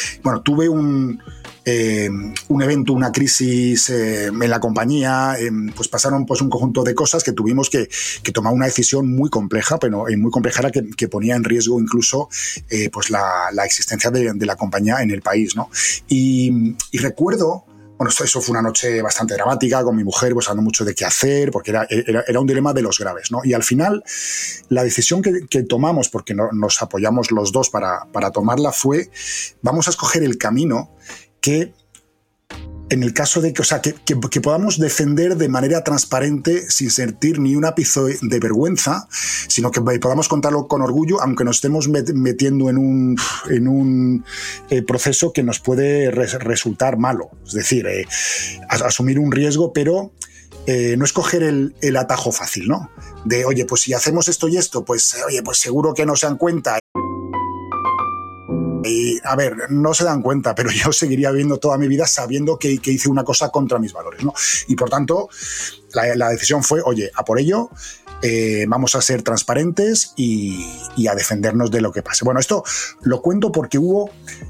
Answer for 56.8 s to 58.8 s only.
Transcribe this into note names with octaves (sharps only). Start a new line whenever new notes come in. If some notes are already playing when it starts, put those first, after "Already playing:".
F#2 F#3 C4 E4 C6
B5
D6
C6
D6
E2 C3 E3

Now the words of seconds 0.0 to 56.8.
bueno, tuve un, eh, un evento, una crisis eh, en la compañía, eh, pues pasaron pues un conjunto de cosas que tuvimos que, tomar una decisión muy compleja, pero muy compleja que, ponía en riesgo incluso pues la, existencia de, la compañía en el país, ¿no? Y, recuerdo bueno, eso fue una noche bastante dramática con mi mujer, pues hablando mucho de qué hacer, porque era, era, un dilema de los graves, ¿no? Y al final, la decisión que, tomamos, porque nos apoyamos los dos para, para tomarla, fue, vamos a escoger el camino que en el caso de que, o sea, que, podamos defender de manera transparente sin sentir ni un ápice de vergüenza, sino que podamos contarlo con orgullo, aunque nos estemos metiendo en un, en un eh, proceso que nos puede resultar malo. Es decir, eh, asumir un riesgo, pero eh, no escoger el, el, atajo fácil, ¿no? De, oye, pues si hacemos esto y esto, pues, oye, pues seguro que no se dan cuenta.